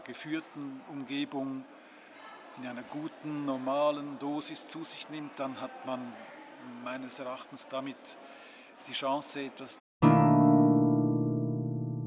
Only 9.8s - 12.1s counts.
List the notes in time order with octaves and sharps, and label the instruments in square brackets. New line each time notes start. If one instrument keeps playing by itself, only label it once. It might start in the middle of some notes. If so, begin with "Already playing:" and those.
[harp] B2 D#3 A3 A#3 D4 E4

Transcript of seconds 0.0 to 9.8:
geführten Umgebung, in einer guten, normalen Dosis zu sich nimmt, dann hat man meines Erachtens damit die Chance, etwas